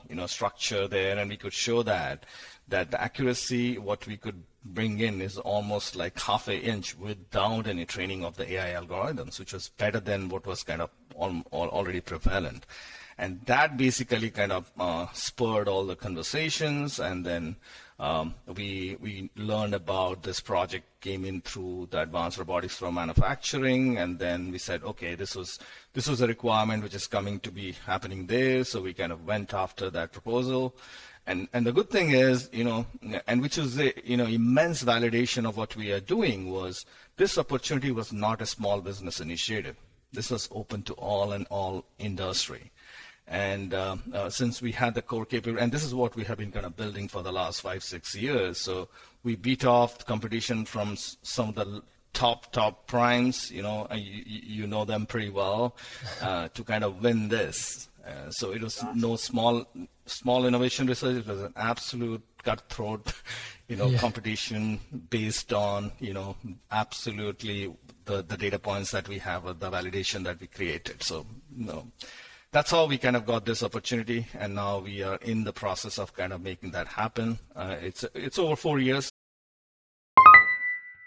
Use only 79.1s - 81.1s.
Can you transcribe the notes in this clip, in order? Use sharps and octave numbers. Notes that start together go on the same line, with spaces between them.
C6
D#6
B6